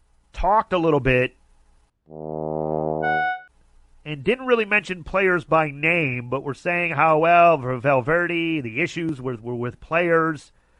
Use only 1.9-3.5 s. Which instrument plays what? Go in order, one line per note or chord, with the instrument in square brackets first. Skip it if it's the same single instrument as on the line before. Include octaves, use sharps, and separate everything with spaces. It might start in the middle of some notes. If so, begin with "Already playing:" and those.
[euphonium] D#2
[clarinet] F#5